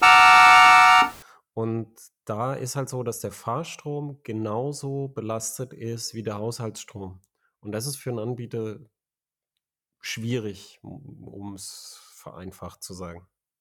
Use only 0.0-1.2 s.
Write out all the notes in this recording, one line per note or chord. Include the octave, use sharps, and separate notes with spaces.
F#5 A5 A#5 D6 E6 F6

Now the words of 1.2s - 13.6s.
Und da ist halt so, dass der Fahrstrom genauso belastet ist wie der Haushaltsstrom. Und das ist für einen Anbieter schwierig, um es vereinfacht zu sagen.